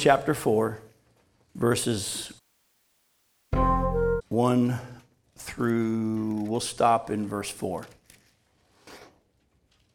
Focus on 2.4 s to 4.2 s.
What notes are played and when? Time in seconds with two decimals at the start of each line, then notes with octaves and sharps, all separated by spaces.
3.52 F1 C3 C4
3.92 A#4